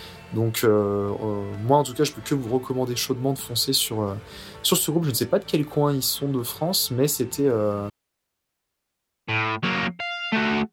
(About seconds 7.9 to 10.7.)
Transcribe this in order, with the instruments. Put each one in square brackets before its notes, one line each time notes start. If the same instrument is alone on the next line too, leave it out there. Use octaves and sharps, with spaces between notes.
[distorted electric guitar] A2
F#3 A#3
F5
A3 F#4